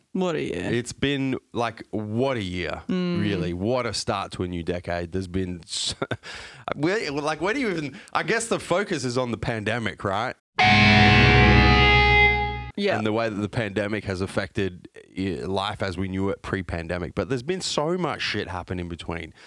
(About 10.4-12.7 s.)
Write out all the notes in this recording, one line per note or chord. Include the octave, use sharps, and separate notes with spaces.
C2 G#2 B2 G#4 F#5